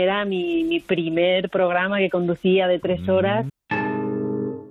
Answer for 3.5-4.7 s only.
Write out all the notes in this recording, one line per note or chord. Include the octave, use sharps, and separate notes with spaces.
C2 G#2 A5